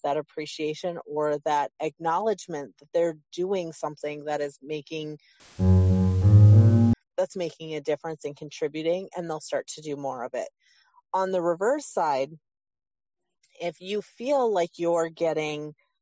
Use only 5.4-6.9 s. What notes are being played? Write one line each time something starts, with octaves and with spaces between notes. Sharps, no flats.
F#2
F#2
G#2
A#2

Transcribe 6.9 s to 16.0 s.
that's making a difference and contributing and they'll start to do more of it. On the reverse side if you feel like you're getting